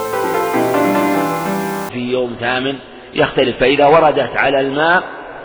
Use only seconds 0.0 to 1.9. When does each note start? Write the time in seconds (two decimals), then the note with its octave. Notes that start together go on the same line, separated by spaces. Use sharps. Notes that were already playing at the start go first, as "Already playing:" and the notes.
Already playing: A2 A4 C5
0.13 G4 B4
0.23 F3
0.34 F4 A4
0.53 B2 E4 G4
0.74 D4 F4
0.84 G3
0.95 D4 F4
1.14 E3
1.45 G3